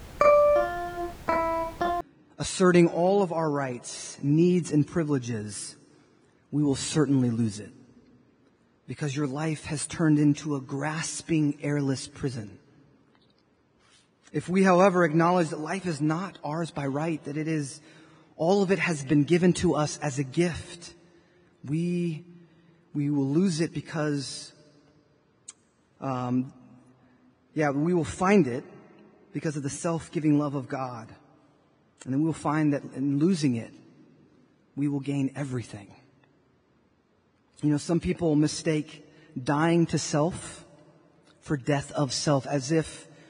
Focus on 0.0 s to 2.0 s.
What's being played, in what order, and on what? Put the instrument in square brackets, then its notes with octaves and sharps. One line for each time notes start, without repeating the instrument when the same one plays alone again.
[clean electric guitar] D5
F4
E4
F4